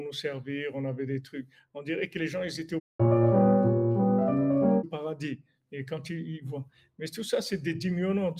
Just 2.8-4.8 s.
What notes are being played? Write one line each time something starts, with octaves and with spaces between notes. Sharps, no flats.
A#2 C#5
D5
C#5
G3 B3
A#2
G3 B3
E5
C#3 D5
C#5
G3 A#3